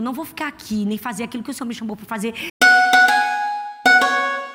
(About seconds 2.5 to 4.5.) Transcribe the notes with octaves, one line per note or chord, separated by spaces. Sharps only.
F#5
F#5
G#5
F#5
C#5